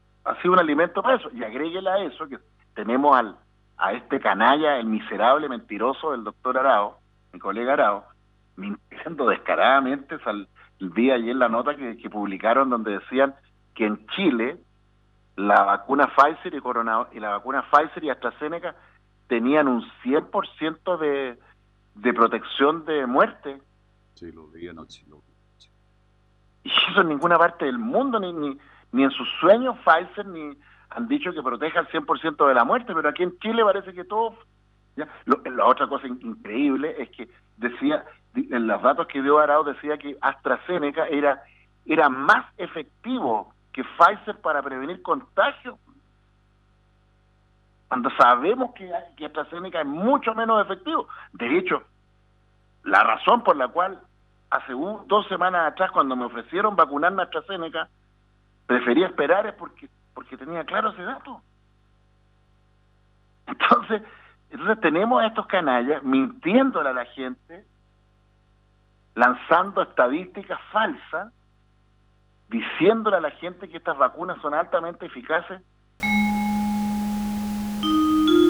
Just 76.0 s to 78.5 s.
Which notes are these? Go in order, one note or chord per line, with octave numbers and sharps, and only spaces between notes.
G#3
D#4
F4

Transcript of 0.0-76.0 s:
ha sido un alimento para eso. Y agréguele a eso que tenemos al, a este canalla, el miserable mentiroso del doctor Arao, mi colega Arao, mintiendo descaradamente. Sal, vi ayer la nota que, que publicaron donde decían que en Chile la vacuna Pfizer y, corona, y la vacuna Pfizer y AstraZeneca tenían un 100% de, de protección de muerte. Sí, lo vi anoche. lo. Y eso en ninguna parte del mundo, ni, ni, ni en sus sueños Pfizer, ni han dicho que proteja el 100% de la muerte, pero aquí en Chile parece que todo... ¿ya? Lo- la otra cosa in- increíble es que decía, en los datos que dio Arao decía que AstraZeneca era, era más efectivo que Pfizer para prevenir contagios. Cuando sabemos que, que AstraZeneca es mucho menos efectivo. De hecho, la razón por la cual hace un- dos semanas atrás, cuando me ofrecieron vacunarme a AstraZeneca, preferí esperar es porque, porque tenía claro ese dato. Entonces, entonces tenemos a estos canallas mintiéndole a la gente, lanzando estadísticas falsas, diciéndole a la gente que estas vacunas son altamente eficaces,